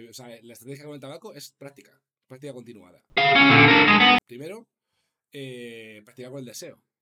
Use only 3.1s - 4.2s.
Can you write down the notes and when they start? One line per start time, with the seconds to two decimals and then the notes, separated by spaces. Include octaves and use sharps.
3.17 G#4 F5
3.36 C#2 C#4
3.50 A#2 D3
3.68 D4 A#4
3.88 G#3
4.00 B3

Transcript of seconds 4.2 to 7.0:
Primero, eh, practicar con el deseo,